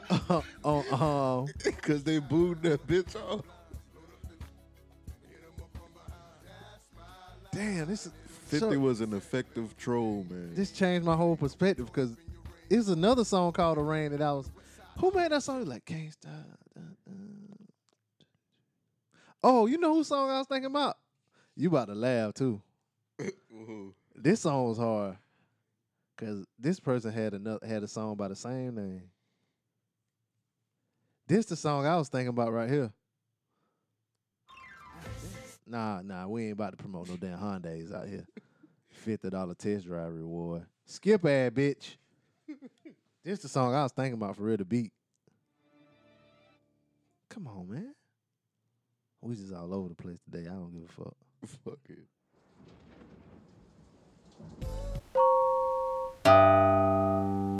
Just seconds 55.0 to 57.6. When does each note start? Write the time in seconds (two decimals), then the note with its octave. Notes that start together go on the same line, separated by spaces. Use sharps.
55.15 C5 A#5 C#6
56.25 G2 E5 D#6